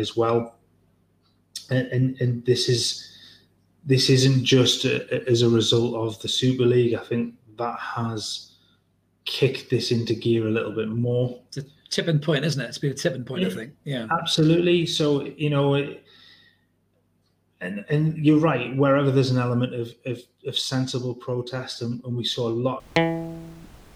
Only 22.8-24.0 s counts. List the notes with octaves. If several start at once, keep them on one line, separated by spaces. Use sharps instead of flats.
E3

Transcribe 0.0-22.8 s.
as well. And, and, and this is this isn't just a, as a result of the Super League. I think that has kicked this into gear a little bit more. It's a tipping point, isn't it? It's been a tipping point, yeah, I think. Yeah, absolutely. So you know, it, and and you're right. Wherever there's an element of of, of sensible protest, and, and, we saw a lot